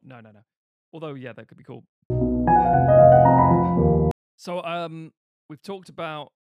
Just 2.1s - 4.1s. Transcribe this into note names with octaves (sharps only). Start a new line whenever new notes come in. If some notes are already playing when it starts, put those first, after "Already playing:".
Already playing: B1 D#4
B2
F3 G#5
F#5
F5
F1 F#5
D#5
F1 F5
F#5
F2 A#5
B5
F3
D#2